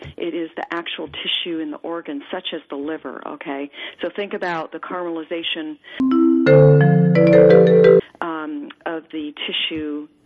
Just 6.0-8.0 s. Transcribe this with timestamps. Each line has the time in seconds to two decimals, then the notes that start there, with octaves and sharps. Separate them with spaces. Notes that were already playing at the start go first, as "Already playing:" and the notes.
Already playing: C4
6.11 E4
6.46 D3 A4 C5
6.81 F3
7.15 E4 B4 D5
7.27 D5
7.33 A4 C5
7.50 F3 G4 B4
7.67 A4
7.84 G4 B4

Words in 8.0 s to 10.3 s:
um, of the tissue